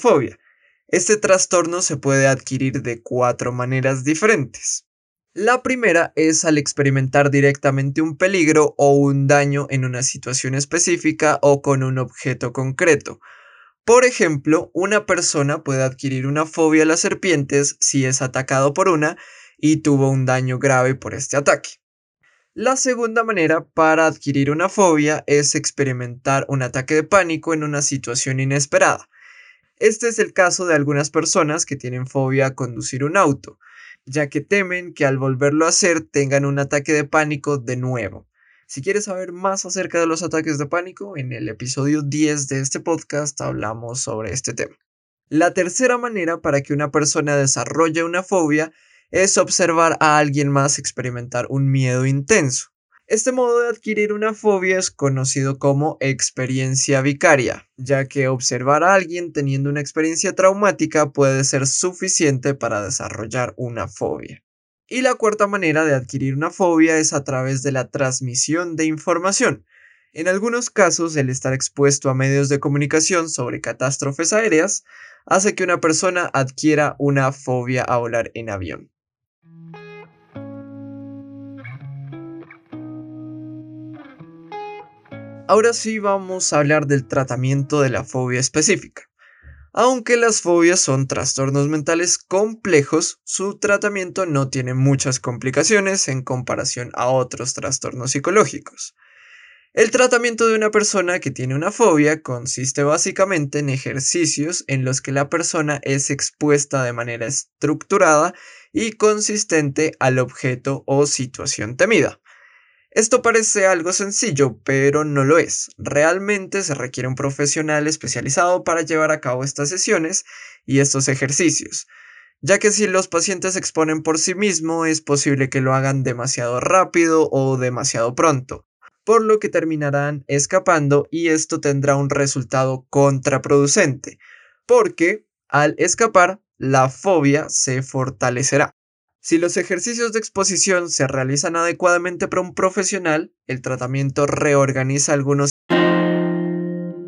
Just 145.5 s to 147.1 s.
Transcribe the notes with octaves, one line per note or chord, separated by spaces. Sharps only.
F3 C4 D#4